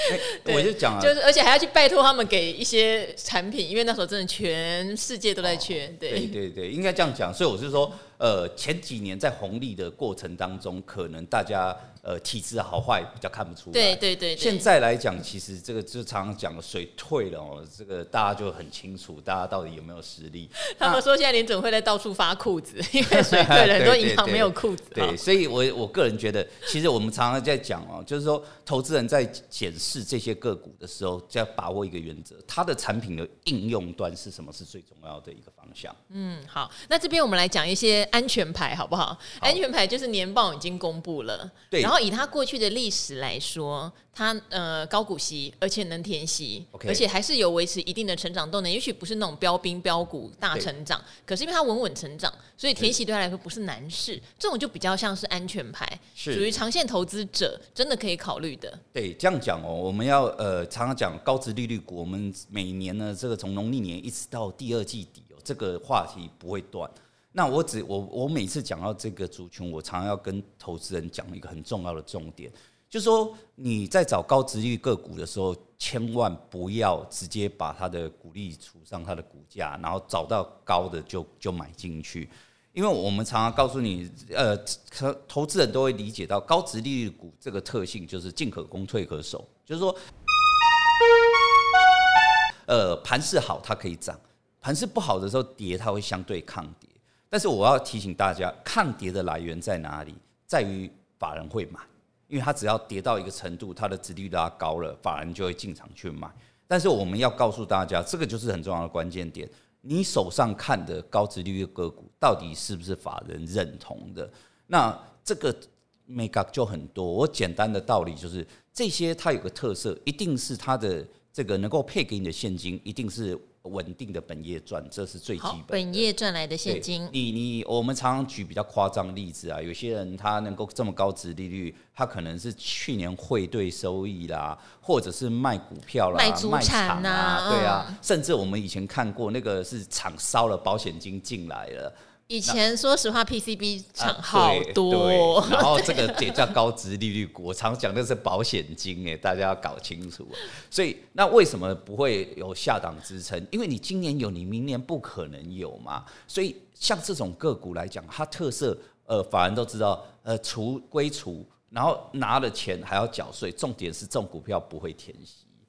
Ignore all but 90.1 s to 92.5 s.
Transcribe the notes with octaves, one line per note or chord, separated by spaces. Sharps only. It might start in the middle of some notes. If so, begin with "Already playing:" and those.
D#6
A#5
A#4
C#6
F#5
A5